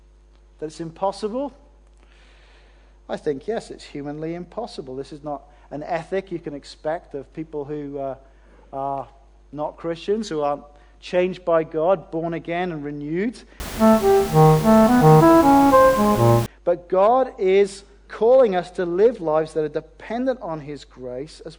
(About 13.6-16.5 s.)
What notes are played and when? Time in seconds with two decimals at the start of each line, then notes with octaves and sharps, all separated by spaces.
13.79 A3
14.00 G4
14.29 D#3
14.62 A3
14.88 B3
15.01 D#3
15.22 E4
15.43 C#4
15.72 C5
15.96 G#3
16.17 A#2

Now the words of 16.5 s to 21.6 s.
But God is calling us to live lives that are dependent on His grace as